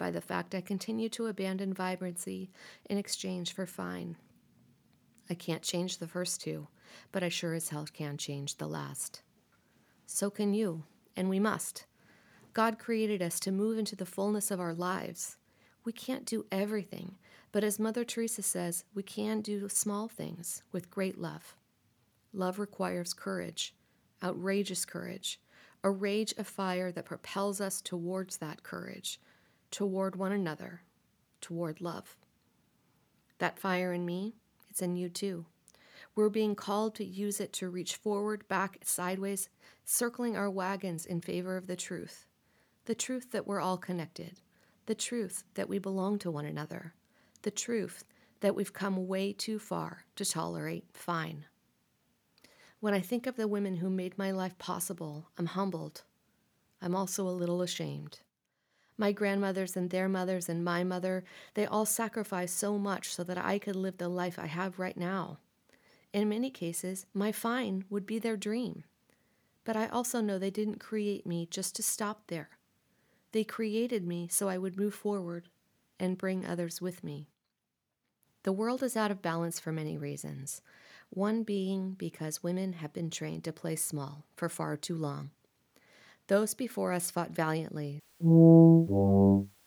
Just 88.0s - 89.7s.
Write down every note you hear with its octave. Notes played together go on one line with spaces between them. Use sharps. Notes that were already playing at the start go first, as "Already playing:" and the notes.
E3
G2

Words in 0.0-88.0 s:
by the fact I continue to abandon vibrancy in exchange for fine. I can't change the first two, but I sure as hell can change the last. So can you, and we must. God created us to move into the fullness of our lives. We can't do everything, but as Mother Teresa says, we can do small things with great love. Love requires courage, outrageous courage, a rage of fire that propels us towards that courage, toward one another, toward love. That fire in me, it's in you too. We're being called to use it to reach forward, back, sideways, circling our wagons in favor of the truth. The truth that we're all connected. The truth that we belong to one another. The truth that we've come way too far to tolerate fine. When I think of the women who made my life possible, I'm humbled. I'm also a little ashamed. My grandmothers and their mothers and my mother, they all sacrificed so much so that I could live the life I have right now. In many cases, my fine would be their dream. But I also know they didn't create me just to stop there. They created me so I would move forward and bring others with me. The world is out of balance for many reasons, one being because women have been trained to play small for far too long. Those before us fought valiantly,